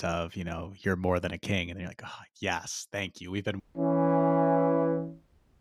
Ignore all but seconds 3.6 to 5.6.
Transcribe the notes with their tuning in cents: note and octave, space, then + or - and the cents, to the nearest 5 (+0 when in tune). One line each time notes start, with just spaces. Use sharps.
E3 +0 C#4 +0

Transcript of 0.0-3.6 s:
of, you know, you're more than a king. And you're like, oh, yes, thank you. We've been